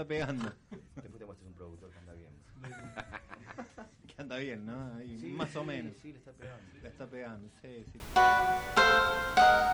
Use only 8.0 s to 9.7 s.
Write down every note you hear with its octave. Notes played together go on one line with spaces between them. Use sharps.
F#4 B4 D5
A4 C5 F5
A#4 D#5 F#5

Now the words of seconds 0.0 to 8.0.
está pegando. Después te muestras un productor que anda bien. Que anda bien, ¿no? Ahí, Sí, más o sí, menos. Sí, le está pegando. La está pegando, sí, sí.